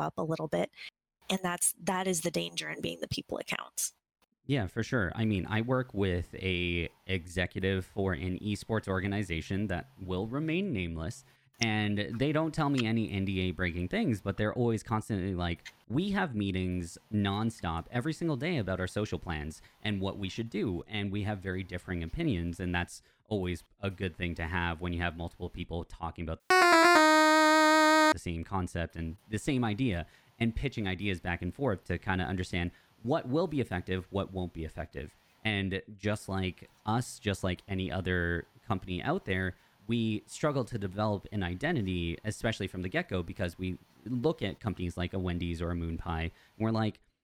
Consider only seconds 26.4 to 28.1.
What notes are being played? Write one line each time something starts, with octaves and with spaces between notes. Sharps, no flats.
F#4
F4
E4
F4
D#4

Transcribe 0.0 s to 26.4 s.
up a little bit. And that's that is the danger in being the people accounts. Yeah, for sure. I mean, I work with a executive for an esports organization that will remain nameless and they don't tell me any NDA breaking things, but they're always constantly like, we have meetings nonstop every single day about our social plans and what we should do. And we have very differing opinions. And that's always a good thing to have when you have multiple people talking about